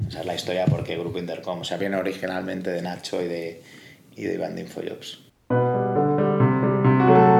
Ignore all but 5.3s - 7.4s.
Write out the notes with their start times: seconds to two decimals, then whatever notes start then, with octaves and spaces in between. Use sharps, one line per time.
5.50 B2 B4
5.74 G3
5.96 D3
6.18 G3
6.40 C3
6.63 G3
6.84 C3
7.00 F#4
7.07 F#3 A3
7.15 A4